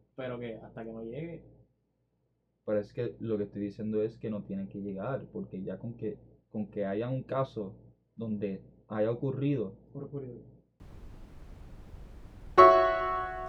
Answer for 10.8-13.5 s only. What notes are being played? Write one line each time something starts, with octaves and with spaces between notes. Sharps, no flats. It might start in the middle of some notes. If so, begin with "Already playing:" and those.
F#4 C#5 E5 C#6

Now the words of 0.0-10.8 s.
pero que hasta que no llegue, Pero es que lo que estoy diciendo es que no tienen que llegar, porque ya con que, con que haya un caso donde haya ocurrido, ha ocurrido,